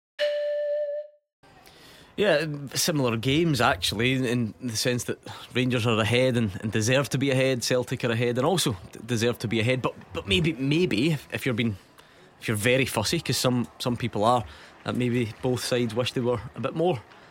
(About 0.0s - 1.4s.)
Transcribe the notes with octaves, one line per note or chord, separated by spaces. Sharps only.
D5